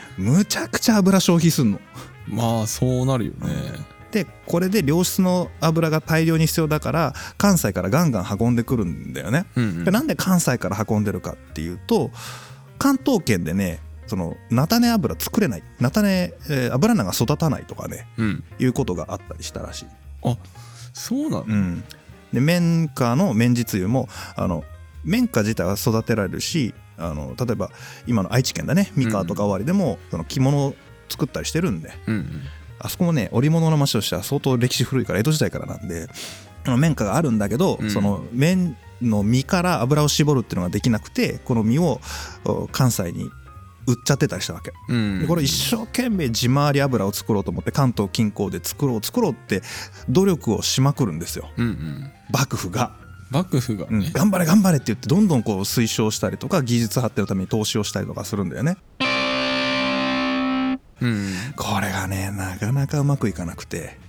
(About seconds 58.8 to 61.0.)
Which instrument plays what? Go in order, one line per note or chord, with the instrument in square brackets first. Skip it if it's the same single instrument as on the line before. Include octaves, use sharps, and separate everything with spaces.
[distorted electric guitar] C4 D5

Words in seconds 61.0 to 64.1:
うん。これがねなかなかうまくいかなくて。